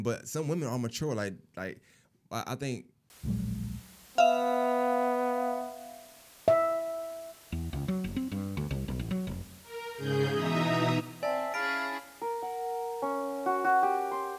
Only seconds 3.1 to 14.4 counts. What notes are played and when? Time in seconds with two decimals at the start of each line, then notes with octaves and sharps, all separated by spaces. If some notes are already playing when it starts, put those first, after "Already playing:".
3.23 D1 A#1 F#3 G#3
4.18 B3 E5 F5
6.48 E5
7.52 E2
7.73 C#2
7.88 F#3
8.04 F#1
8.16 C4
8.32 G2
8.57 D2
8.71 C2
8.88 B1
8.99 A1
9.11 F#3
9.27 F1
9.62 A#4
9.95 G#2 C#3 G#4 G6
10.32 B2 E3 D#4 E5 A#5 D#6
11.23 C4 D5 E5 G#5 A5
11.54 C#4 E4 G#4 F5 B5 A6 B6 D7
12.22 A#4
12.42 F#5
13.02 C#4
13.46 F#4
13.64 F#4
13.83 G4
14.11 C6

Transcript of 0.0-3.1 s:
But some women are mature. Like, like I I think